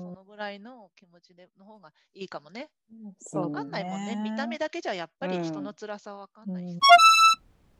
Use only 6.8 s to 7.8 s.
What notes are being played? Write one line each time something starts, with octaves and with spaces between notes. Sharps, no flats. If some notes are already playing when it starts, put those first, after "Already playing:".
C#6
F5
E6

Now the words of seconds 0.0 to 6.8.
そのぐらいの気持ちでの方がいいかもね。そうわかんないもんね。見た目だけじゃやっぱり人の辛さはわかんないしさ。